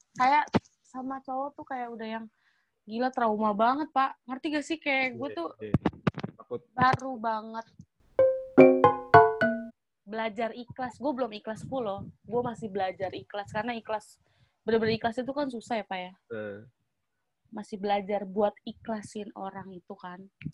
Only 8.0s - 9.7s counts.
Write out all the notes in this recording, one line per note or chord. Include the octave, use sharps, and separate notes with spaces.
C5
C4 F#4 C5 D#5 D7
B4 G#5 C6
A4 F5 A5 B5 C#6 F#6
A#3 E5 F#6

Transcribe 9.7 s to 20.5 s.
belajar ikhlas. Gue belum ikhlas full loh. Gue masih belajar ikhlas karena ikhlas bener-bener ikhlas itu kan susah ya pak ya. Eh, Masih belajar buat ikhlasin orang itu kan.